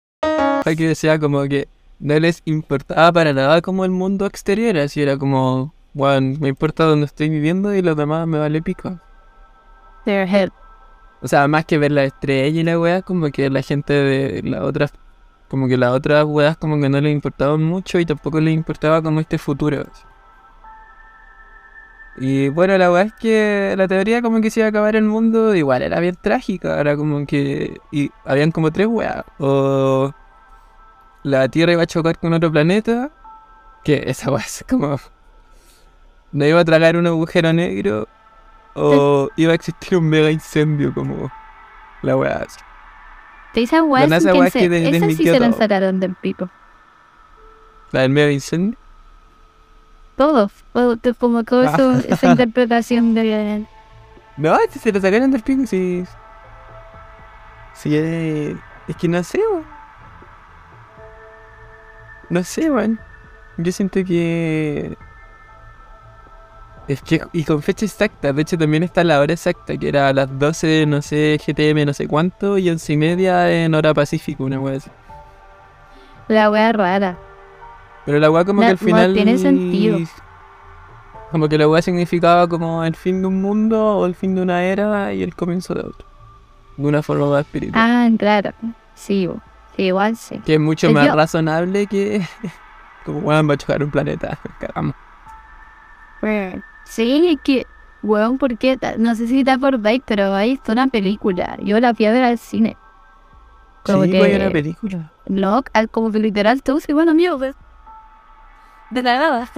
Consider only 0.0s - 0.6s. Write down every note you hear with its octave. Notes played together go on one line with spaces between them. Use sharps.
D#4
C#4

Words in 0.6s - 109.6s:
fue que decía como que no les importaba para nada como el mundo exterior, así era como, bueno, me importa donde estoy viviendo y lo demás me vale pico. Their head. O sea, más que ver la estrella y la weá, como que la gente de las otras, como que las otras weas como que no les importaban mucho y tampoco les importaba como este futuro. así. Y bueno, la weá es que la teoría como que se iba a acabar el mundo igual era bien trágica, era como que y habían como tres weas. O la Tierra iba a chocar con otro planeta, que esa weá es como... No iba a tragar un agujero negro o iba a existir un mega incendio como la weá. así. Te dicen weas esa que que de- esas sí se la todo. sacaron del pico. La del mega incendio. Todo, como todo Ah. eso, esa interpretación de... No, este se lo sacaron del pico, sí. Sí, es que no sé, weón. No sé, weón. Yo siento que. Es que. Y con fecha exacta. De hecho, también está la hora exacta, que era a las 12, no sé, GTM, no sé cuánto, y 11 y media en hora pacífico, una weá así. La wea rara. Pero la weá como No- que al no final. tiene sentido. Como que la weá significaba como el fin de un mundo o el fin de una era y el comienzo de otro. De una forma más espiritual. Ah, claro. Sí, bo. Sí, igual sí. Que es mucho Es más yo- razonable que. como weón va a chocar un planeta. Cagamos. Sí, es que, weón, porque no sé si te acordáis, pero ahí está una película. Yo la fui a ver al cine. Como sí, que- pues, hay una película. No, como que literal todo se bueno mío, de, de la nada.